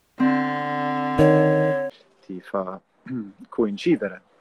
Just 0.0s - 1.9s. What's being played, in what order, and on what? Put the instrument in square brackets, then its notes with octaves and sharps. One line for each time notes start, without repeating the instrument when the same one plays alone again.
[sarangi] D3 [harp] C4
[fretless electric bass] D#3 [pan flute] C#5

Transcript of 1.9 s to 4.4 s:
ti fa coincidere